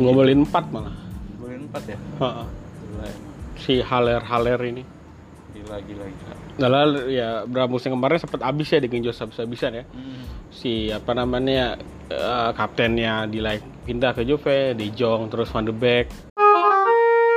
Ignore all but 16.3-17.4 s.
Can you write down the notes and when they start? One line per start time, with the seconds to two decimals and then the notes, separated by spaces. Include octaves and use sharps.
16.38 G#4
16.54 F4
16.63 G#4
16.70 G4
16.85 A#4